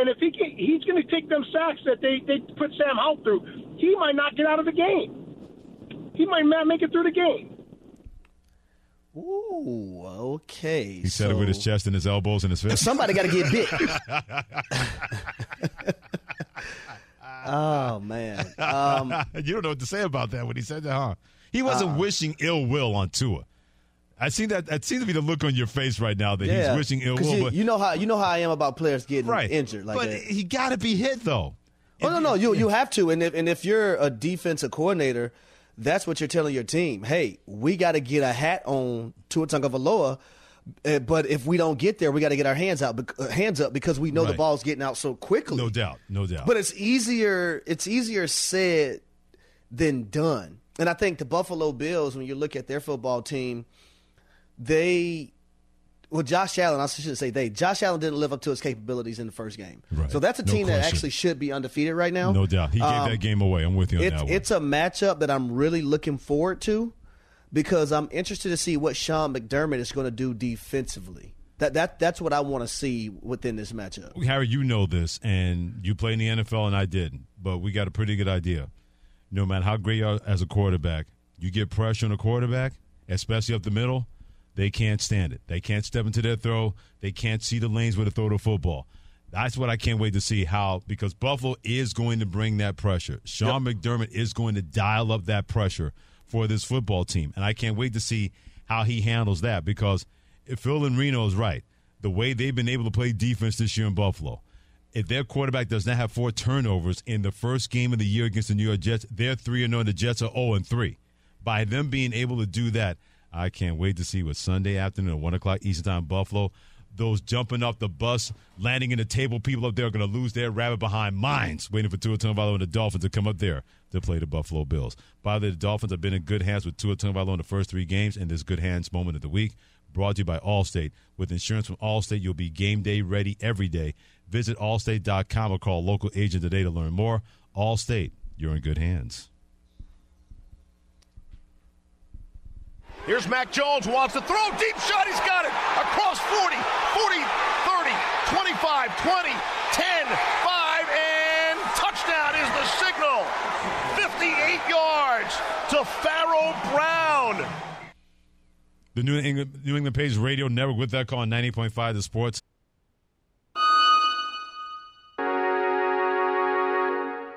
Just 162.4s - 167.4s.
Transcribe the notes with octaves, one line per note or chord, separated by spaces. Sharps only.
D#6 F#6
C#4 F#4 G#4 A#4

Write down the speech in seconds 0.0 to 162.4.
And if he can, he's going to take them sacks that they, they put Sam Howell through, he might not get out of the game. He might not make it through the game. Ooh, okay. He said so, it with his chest and his elbows and his fist. Somebody got to get bit. oh man, um, you don't know what to say about that when he said that, huh? He wasn't uh, wishing ill will on Tua. I see that. That seems to be the look on your face right now that yeah, he's wishing ill will. You, you, know how you know how I am about players getting right. injured. Like but that. he got to be hit though. Oh no, no, you you have to. And if and if you're a defensive coordinator, that's what you're telling your team. Hey, we got to get a hat on Tua Tagovailoa but if we don't get there, we got to get our hands out, uh, hands up because we know right. the ball's getting out so quickly. No doubt, no doubt. But it's easier. It's easier said than done. And I think the Buffalo Bills, when you look at their football team, they well, Josh Allen, I shouldn't say they. Josh Allen didn't live up to his capabilities in the first game. Right. So that's a team that actually should be undefeated right now. No doubt. He gave um, that game away. I'm with you on it's, that one. It's a matchup that I'm really looking forward to because I'm interested to see what Sean McDermott is going to do defensively. That that that's what I want to see within this matchup. Harry, you know this, and you play in the NFL, and I didn't, but we got a pretty good idea. No matter how great you are as a quarterback, you get pressure on a quarterback, especially up the middle, they can't stand it. They can't step into their throw. They can't see the lanes where to throw the football. That's what I can't wait to see how because Buffalo is going to bring that pressure. Sean yep. McDermott is going to dial up that pressure for this football team. And I can't wait to see how he handles that because if Phil and Reno is right, the way they've been able to play defense this year in Buffalo, if their quarterback does not have four turnovers in the first game of the year against the New York Jets, they're 3 and 0 the Jets are 0 and 3. By them being able to do that, I can't wait to see what Sunday afternoon at 1 o'clock Eastern Time Buffalo those jumping off the bus, landing in the table people up there are going to lose their rabbit behind minds, waiting for Tua Tagovailoa and the Dolphins to come up there to play the Buffalo Bills. By the Dolphins have been in good hands with Tua Tagovailoa in the first three games in this good hands moment of the week. Brought to you by Allstate. With insurance from Allstate, you'll be game day ready every day. Visit allstate.com or call local agent today to learn more. Allstate, you're in good hands. Here's Mac Jones, wants to throw, deep shot, he's got it. Across 40, 40, 30, 25, 20, 10, 5, and touchdown is the signal. 58 yards to Pharaoh Brown. The New England, New England Patriots Radio Network with that call on 90.5, the Sports